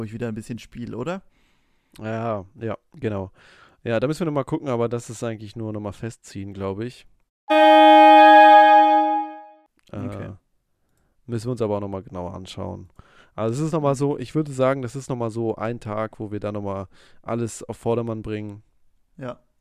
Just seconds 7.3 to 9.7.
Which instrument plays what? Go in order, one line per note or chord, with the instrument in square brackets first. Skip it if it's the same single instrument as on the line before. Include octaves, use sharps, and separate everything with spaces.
[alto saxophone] D#4 [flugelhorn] G#5